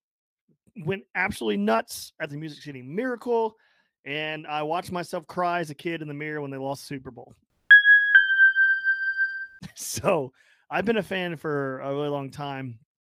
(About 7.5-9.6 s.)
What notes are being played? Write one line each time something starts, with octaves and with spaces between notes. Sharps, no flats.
G#6
G6